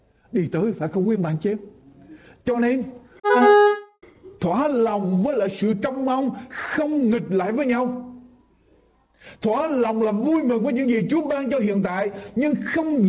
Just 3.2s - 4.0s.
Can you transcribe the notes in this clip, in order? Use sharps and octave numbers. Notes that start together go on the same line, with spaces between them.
G#4
B4
B3
G#4